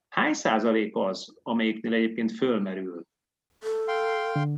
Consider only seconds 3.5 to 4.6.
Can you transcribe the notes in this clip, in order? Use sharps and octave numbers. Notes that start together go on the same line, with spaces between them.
A4
F5 G5 C6
D3